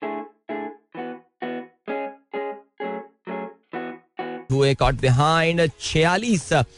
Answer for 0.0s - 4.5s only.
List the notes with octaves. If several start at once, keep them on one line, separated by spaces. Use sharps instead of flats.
D3 A3 E4 G#4
D3 A3 E4 G#4
E3 B3 F#4
E3 B3 F#4
G#3 C#4 G#4
G#3 C#4 G#4
F#3 A3 C#4 G#4
F#3 A3 C#4 G#4
E3 B3 F#4
E3 B3 F#4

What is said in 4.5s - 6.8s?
हुए कॉट बिहाइंड छियालीस